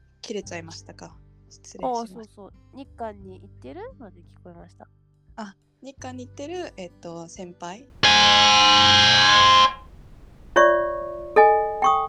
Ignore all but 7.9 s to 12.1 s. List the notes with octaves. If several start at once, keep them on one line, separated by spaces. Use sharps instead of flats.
C5 G#5
F4 C#5 D5 E5 C#6
A4 D#5 G#5
G5 C#6 D#6